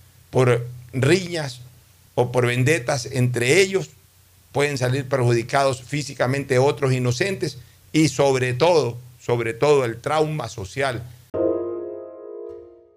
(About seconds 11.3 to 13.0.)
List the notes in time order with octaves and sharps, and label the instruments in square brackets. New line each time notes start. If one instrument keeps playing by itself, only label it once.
[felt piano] E4 F4 G#4 A#4 C5 D#5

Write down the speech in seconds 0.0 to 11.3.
por riñas o por vendetas entre ellos pueden salir perjudicados físicamente otros inocentes y sobre todo, sobre todo el trauma social,